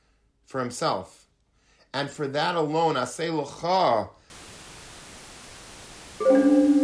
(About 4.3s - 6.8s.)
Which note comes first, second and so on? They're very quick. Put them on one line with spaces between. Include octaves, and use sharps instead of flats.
G#4 C5 C#4 D4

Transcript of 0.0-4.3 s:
For himself. And for that alone, asay locha